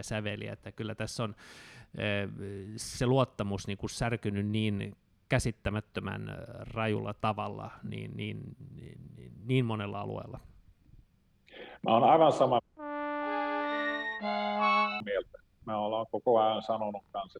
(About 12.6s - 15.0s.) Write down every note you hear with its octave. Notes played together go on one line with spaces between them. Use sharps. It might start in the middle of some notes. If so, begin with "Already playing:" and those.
D4
G#4
A3 A#6
G#3 F5 F#5
F#5 C#6 E6